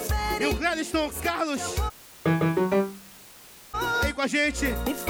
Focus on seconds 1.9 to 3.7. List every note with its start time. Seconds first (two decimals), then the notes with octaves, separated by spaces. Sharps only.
2.26 E3
2.41 E3
2.57 F#3
2.71 G3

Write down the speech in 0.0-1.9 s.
fere, o Gladstone Carlos